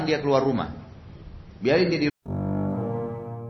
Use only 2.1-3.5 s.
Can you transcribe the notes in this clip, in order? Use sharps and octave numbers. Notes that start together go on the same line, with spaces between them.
G1
A#2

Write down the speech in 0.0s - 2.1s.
dia keluar rumah. Biarin dia di